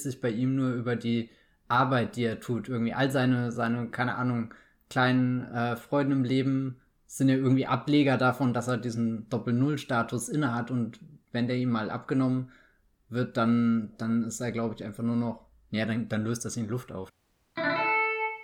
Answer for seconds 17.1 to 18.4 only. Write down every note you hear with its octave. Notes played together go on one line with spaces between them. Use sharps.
E4
D4
E4
A4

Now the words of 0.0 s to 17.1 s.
sich bei ihm nur über die Arbeit, die er tut. Irgendwie all seine, seine, keine Ahnung, kleinen äh, Freuden im Leben sind ja irgendwie Ableger davon, dass er diesen Doppel-Null-Status innehat und wenn der ihm mal abgenommen wird, dann, dann ist er, glaube ich, einfach nur noch, ja, dann, dann löst das in Luft auf,